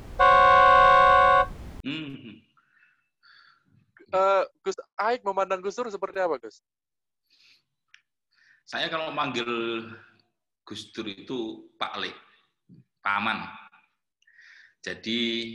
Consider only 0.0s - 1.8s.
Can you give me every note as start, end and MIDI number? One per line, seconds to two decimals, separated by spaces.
0.20 1.41 72
0.20 1.41 73
0.20 1.41 78